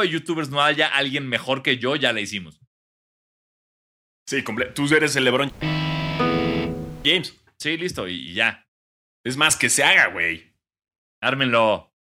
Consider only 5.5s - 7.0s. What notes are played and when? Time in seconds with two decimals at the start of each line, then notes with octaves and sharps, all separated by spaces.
5.62 F2 D#3 E4
6.19 E2 A2 B3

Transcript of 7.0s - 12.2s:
James. Sí, listo, y, y ya. Es más, que se haga, güey. Ármenlo.